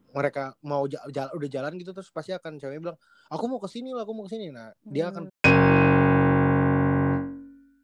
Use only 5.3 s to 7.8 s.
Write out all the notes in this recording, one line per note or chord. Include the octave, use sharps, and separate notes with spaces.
F#1 D#7